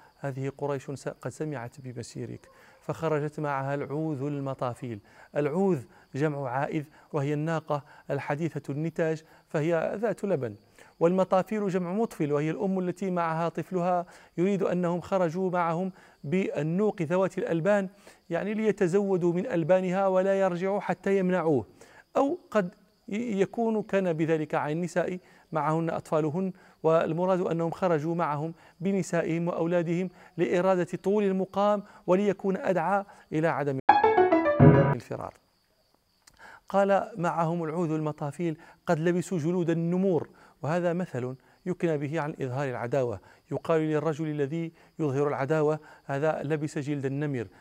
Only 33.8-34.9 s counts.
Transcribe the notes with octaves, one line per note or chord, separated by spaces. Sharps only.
G#5 G#6
A4 A5
F#4 F#5
E4 E5
D5
D2 C#3 E3 C#5
C#5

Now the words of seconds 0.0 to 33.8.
هذه قريش قد سمعت بمسيرك. فخرجت معها العوذ المطافيل. العوذ جمع عائذ وهي الناقة الحديثة النتاج فهي ذات لبن. والمطافيل جمع مطفل وهي الأم التي معها طفلها. يريد أنهم خرجوا معهم بالنوق ذوات الألبان يعني ليتزودوا من ألبانها ولا يرجعوا حتى يمنعوه. أو قد يكون كان بذلك عن النساء معهن أطفالهن والمراد أنهم خرجوا معهم بنسائهم وأولادهم لإرادة طول المقام وليكون أدعى إلى عدم